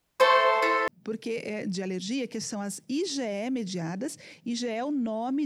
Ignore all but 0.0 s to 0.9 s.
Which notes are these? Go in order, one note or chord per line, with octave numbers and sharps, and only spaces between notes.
A3 A4 C5
E4 A4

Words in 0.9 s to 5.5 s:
porque é de alergia que são as IgE mediadas. IgE é o nome